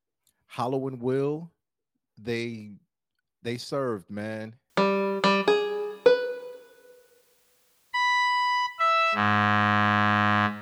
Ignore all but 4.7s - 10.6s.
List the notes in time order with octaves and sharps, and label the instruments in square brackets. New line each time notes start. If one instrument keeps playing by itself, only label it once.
[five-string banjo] G3
G3
G#4
B4
[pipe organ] B5
E5
G#2